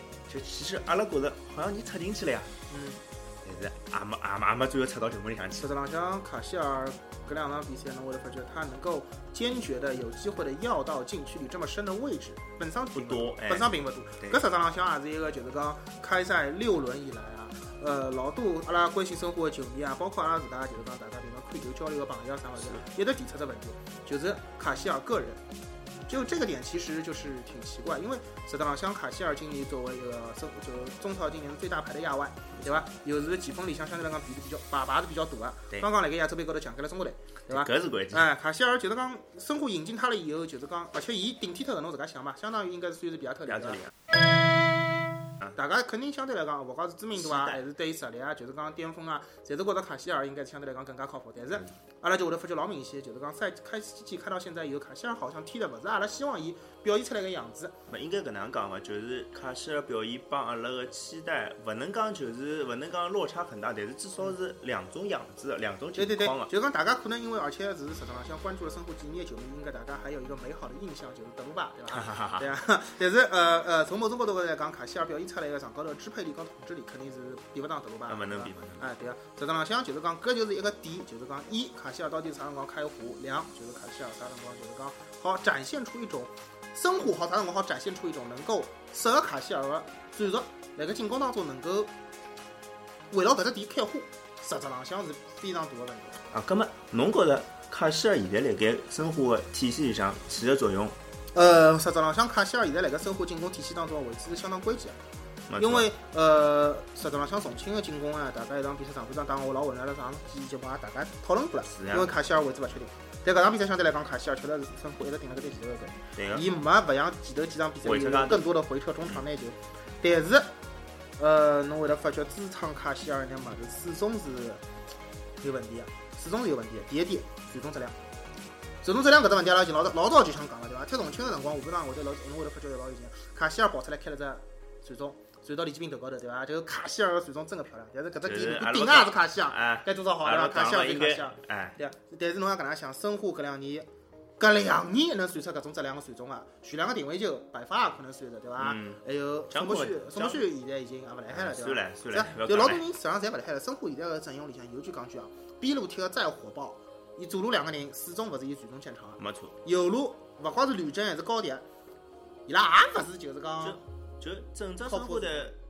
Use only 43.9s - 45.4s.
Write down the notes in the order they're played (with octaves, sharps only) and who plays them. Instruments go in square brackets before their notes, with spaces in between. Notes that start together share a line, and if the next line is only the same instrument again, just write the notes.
[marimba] C3 D#3 E3 [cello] E4 [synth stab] G#6